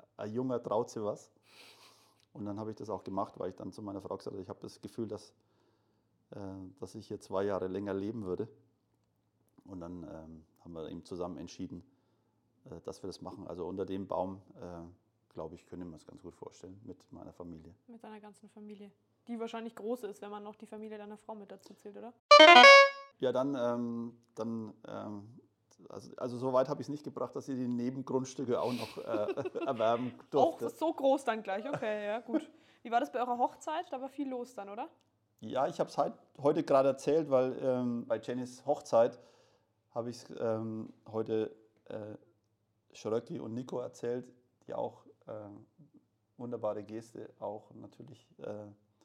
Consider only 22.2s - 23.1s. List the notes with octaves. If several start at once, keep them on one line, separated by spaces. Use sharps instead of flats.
D5
D#4
F4
B3
C#5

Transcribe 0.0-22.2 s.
ein Junger traut sich was. Und dann habe ich das auch gemacht, weil ich dann zu meiner Frau gesagt habe, ich habe das Gefühl, dass, äh, dass ich hier zwei Jahre länger leben würde. Und dann ähm, haben wir eben zusammen entschieden, äh, dass wir das machen. Also unter dem Baum, äh, glaube ich, können wir es ganz gut vorstellen mit meiner Familie. Mit deiner ganzen Familie. Die wahrscheinlich groß ist, wenn man noch die Familie deiner Frau mit dazu zählt, oder?